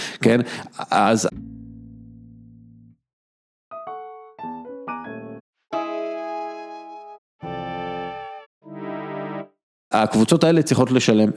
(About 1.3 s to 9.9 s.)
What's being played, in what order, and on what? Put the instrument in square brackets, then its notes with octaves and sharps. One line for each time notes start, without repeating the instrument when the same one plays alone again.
[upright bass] A1 A#3
[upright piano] E5 D#6
A4 F#5 C#6
E2 A5
C#4 B4
E2 G#5 A#5 D6 F#6 D#7
D#1 A3 C#4 G#6
[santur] G#3 E5 D#6 [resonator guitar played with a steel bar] E4 [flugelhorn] G#4 [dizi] G#5
[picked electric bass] C2 E3 [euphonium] F2 [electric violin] A4 D5 [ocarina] G5
[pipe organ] D3 G3 D#4 E4